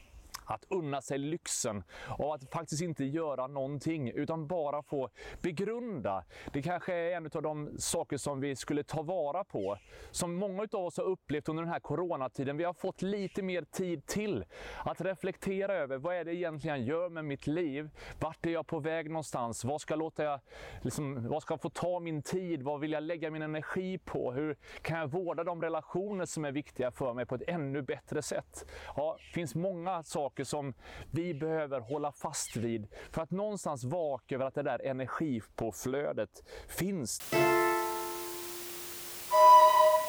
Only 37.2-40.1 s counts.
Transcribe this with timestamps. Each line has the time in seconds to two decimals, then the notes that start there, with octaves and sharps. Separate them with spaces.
37.32 F4 A4 E5
39.32 D#5 B5